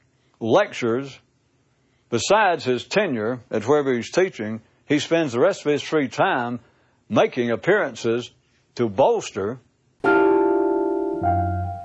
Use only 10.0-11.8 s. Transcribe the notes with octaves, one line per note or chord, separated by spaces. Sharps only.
D4 E4 F4 G4 A5 F6
F#2 F5 G5